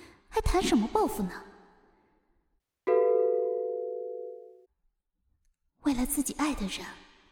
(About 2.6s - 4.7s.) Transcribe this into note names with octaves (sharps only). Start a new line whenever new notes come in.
F#4 G4 A4 B4 F5